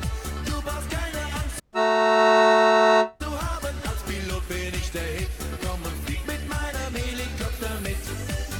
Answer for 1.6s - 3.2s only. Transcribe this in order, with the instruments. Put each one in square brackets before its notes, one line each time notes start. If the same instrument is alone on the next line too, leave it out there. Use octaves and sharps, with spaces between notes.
[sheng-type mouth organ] A3 F#4 A#5 E6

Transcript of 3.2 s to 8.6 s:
zu haben, als Pilot bin ich der Hit. Komm